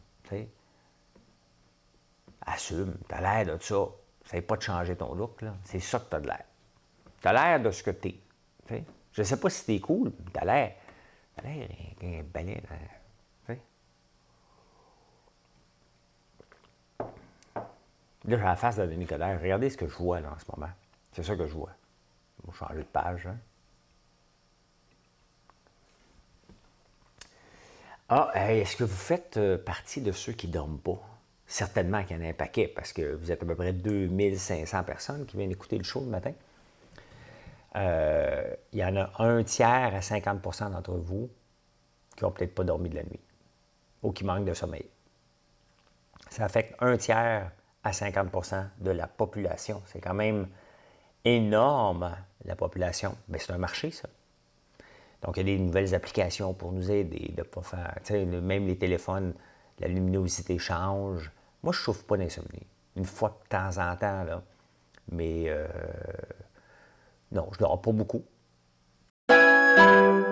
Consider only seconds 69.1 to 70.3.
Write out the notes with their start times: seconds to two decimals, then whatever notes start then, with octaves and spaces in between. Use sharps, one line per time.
69.29 C#4 E4 B4 G#5 G#6
69.77 G3 E4 B5